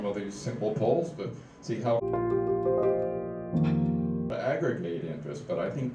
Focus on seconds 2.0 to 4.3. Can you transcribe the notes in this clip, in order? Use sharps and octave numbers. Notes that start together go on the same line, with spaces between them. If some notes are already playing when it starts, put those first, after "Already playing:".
Already playing: A#1 A#2 F4 G4
F4
G4
G4
G4 C5
D#5
G4 C5
F2 D#3 A#3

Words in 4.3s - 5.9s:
to aggregate interest. But I think